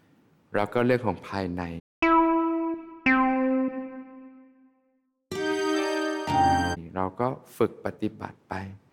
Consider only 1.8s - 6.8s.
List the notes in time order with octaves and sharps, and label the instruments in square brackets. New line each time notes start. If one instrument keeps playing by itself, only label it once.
[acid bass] E4
C4
[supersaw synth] D#4 G6 [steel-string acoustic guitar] G4 F#5
[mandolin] D5 A5 E6
[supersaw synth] F2 G6 [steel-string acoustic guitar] A2 C#3 D4 [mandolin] G5 A5 A#5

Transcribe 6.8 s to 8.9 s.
เราก็ฝึกปฏิบัติไป